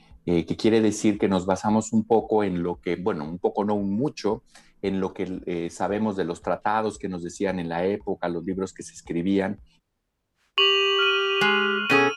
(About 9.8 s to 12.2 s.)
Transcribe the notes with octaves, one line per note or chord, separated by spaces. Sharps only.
G4 C#6 F7 F#7
F6 D#7
G#3
B2 C#4 G#4 A4 D#7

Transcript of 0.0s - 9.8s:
eh, que quiere decir que nos basamos un poco en lo que, bueno, un poco no mucho, en lo que sabemos de los tratados que nos decían en la época, los libros que se escribían